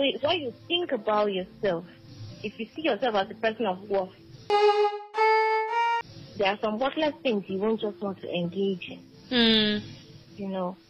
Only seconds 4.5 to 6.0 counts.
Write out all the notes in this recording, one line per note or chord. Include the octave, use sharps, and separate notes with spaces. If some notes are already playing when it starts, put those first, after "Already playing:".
Already playing: G#4
A4
A#4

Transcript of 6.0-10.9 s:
there are some worthless things you won't just want to engage in, Mm. you know.